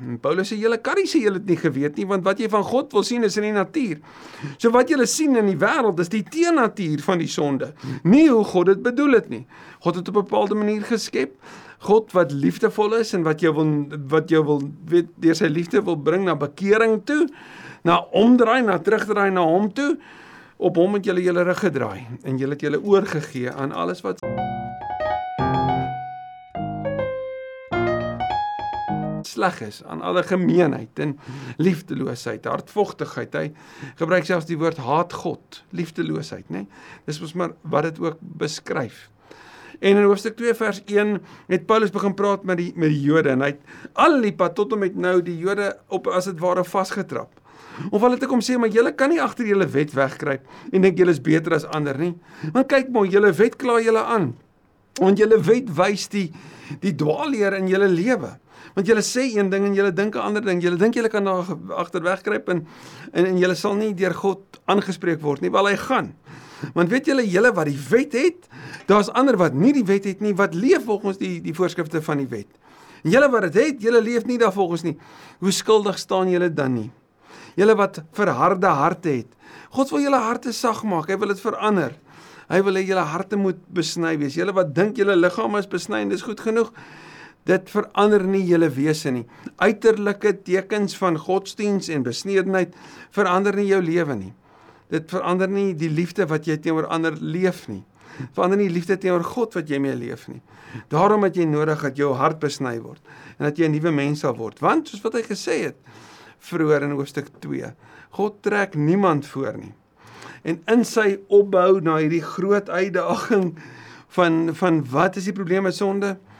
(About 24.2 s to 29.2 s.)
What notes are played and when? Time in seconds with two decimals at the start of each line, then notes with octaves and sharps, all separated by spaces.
24.22 C2 A#2 C5
24.38 F#5
24.81 G#5
24.90 F#5
25.00 D#5
25.05 G#5
25.10 F#5
25.39 F#1 F2 C3 G#5
25.54 G#5
25.69 F#5
26.55 G#1 G#2 D#3 F5
26.85 C#5
26.99 C5
27.71 A#1 A#2 F4
27.87 D#5
28.00 D#5
28.20 F#5
28.30 G#5
28.59 G#5
28.73 G#5
28.88 G#1 G#2 D#3 F#5
29.03 D#5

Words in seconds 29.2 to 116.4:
sleg is, aan alle gemeenheid en liefdeloosheid, hartvogtigheid. Hy gebruik selfs die woord haat God, liefdeloosheid, nê? Dis mos maar wat dit ook beskryf. En in hoofstuk 2 vers 1 het Paulus begin praat met die met die Jode en hy het al die pad tot en met nou die Jode op as dit ware vasgetrap. Of hulle het kom sê maar julle kan nie agter julle wet wegkruip en dink julle is beter as ander nie. Want kyk maar, julle wet kla julle aan. Want julle wet wys die die dwaalleer in julle lewe. Want julle sê een ding en julle dink 'n ander ding. Julle dink julle kan daar agterweg kruip en en en julle sal nie deur God aangespreek word nie, wel hy gaan. Want weet julle julle wat die wet het, daar's ander wat nie die wet het nie, wat leef volgens die die voorskrifte van die wet. En julle wat dit het, julle leef nie daarvolgens nie. Hoe skuldig staan julle dan nie? Julle wat verharde harte het. God wil julle harte sag maak. Hy wil dit verander. Hy wil hê julle harte moet besny wees. Julle wat dink julle liggaam is besny en dis goed genoeg. Dit verander nie julle wese nie. Uiterlike tekens van godsdiens en besnedenheid verander nie jou lewe nie. Dit verander nie die liefde wat jy teenoor ander leef nie. Verander nie die liefde teenoor God wat jy mee leef nie. Daarom het jy nodig dat jou hart besny word en dat jy 'n nuwe mens sal word. Want soos wat hy gesê het vroeër in hoofstuk 2, God trek niemand voor nie en in sy opbou na hierdie groot uitdaging van van wat is die probleem met sonde